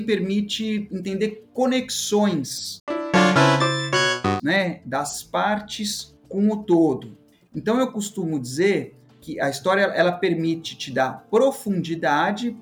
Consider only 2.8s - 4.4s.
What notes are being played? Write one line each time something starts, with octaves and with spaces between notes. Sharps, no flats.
D4 E4
C2 D3 F#3 D4 F4 C#5 A5
C#3 C4 C#4 E4 B4 A5 F6
E4 C5 D6 A6
B2 C#5 F#6 G#6
G2 F#4 D#6